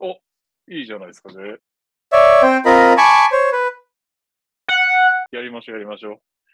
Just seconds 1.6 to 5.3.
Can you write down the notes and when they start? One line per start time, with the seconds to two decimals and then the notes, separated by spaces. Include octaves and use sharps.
2.12 C#5 D5 E5
2.42 C4 C5 G5
2.65 C4 F4 A#4 D#5 B5
2.97 G#5 A5 B5 C#6 D6
3.32 C5 C#5
3.52 B4
4.68 F#5